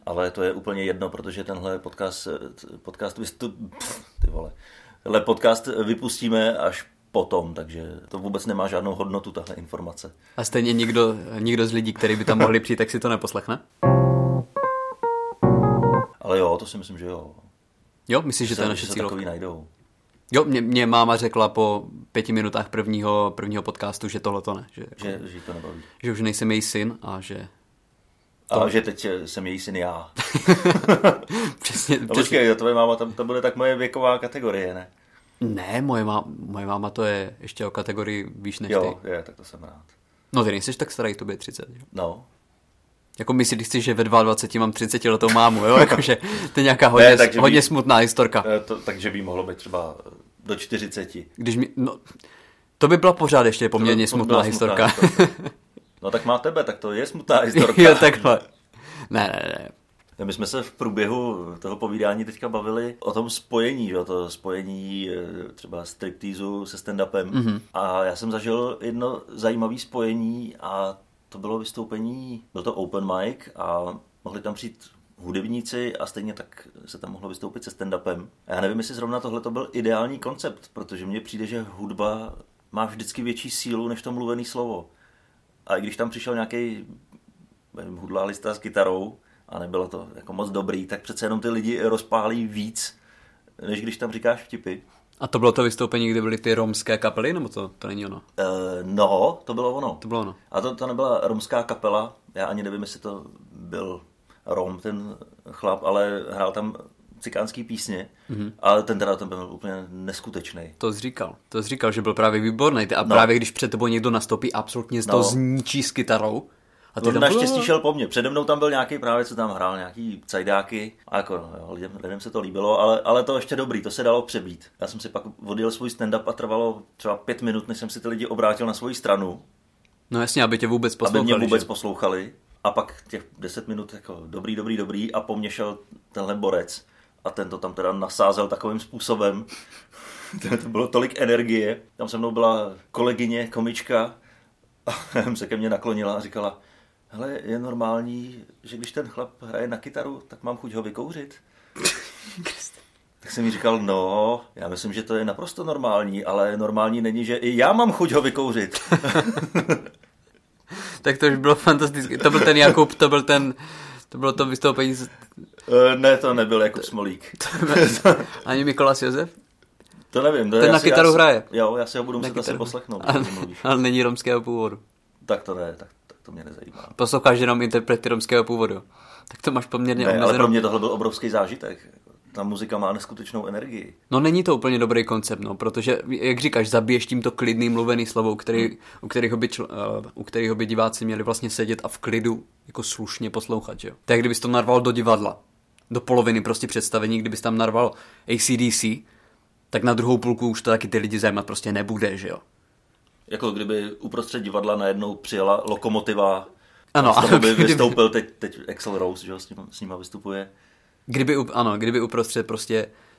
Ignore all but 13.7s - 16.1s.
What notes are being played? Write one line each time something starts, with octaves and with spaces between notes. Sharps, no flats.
C2 C3 F3 C#5
C#5
C5
A#4
C2 A#2 F#3 F#4
G#4
A#4
C5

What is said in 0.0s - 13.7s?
ale to je úplně jedno, protože tenhle podcast, podcast vystup, ty vole, tenhle podcast vypustíme až potom, takže to vůbec nemá žádnou hodnotu, tahle informace. A stejně nikdo, nikdo z lidí, kteří by tam mohli přijít, tak si to neposlechne?